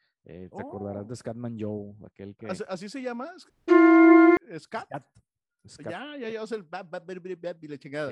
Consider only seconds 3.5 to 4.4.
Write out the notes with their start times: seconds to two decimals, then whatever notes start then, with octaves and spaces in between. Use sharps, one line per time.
3.69 E4 F4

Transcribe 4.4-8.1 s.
¿Scat? Ya, ya, ya, o sea, el y la chingada.